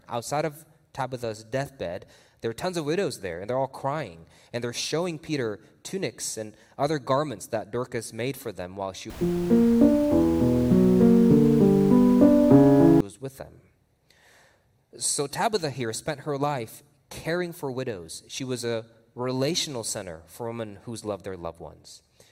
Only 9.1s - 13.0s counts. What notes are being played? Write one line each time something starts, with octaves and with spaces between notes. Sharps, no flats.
F3
A#3
D4
E2
B2
F#3
A#3
D3
G3
B3
D4
C#3
E3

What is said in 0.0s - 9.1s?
Outside of Tabitha's deathbed, there are tons of widows there, and they're all crying. And they're showing Peter tunics and other garments that Dorcas made for them while she